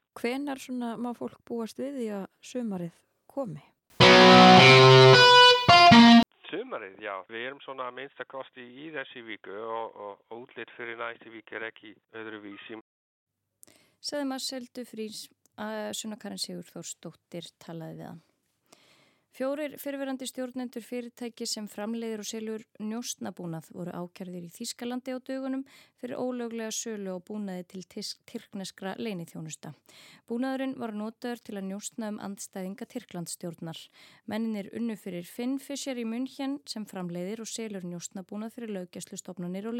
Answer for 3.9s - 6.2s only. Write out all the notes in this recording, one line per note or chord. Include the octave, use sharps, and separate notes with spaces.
F#3 B3
C3
B4
F5 C6
A#3